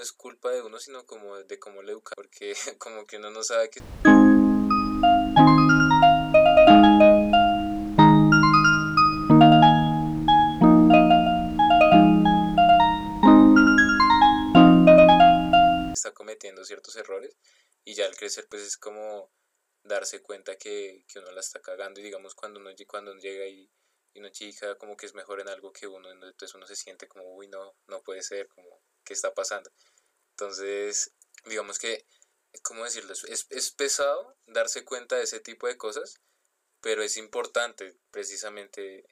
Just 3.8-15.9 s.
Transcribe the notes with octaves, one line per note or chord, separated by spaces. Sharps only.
G#3 C4 D#4 G#6
D#6
F5
D#3 C4 D#4 G#5
C6
D#6
F6
F6
A#5
F5
D#5
F5
D#5
G#3 D#4 F5
G#5
D#5
F5
D#3 G#3 D#4 A#5
F6
C6
D#6
F6
D#6
D#3 A#3 D#4
F5
F5
G#5
G#5
F3 A#3 D#4
F5
D#5
F5
F5
G#5
F5
D#5
F3 G#3 D#4 F5
G#5
F5
F5
A#5
G#3 C4 D#4 A#5
F6
F6
G#6
F6
C6
A#5
G#5
F3 C4 D#4 F5
D#5
D#5
G#5
F5
F5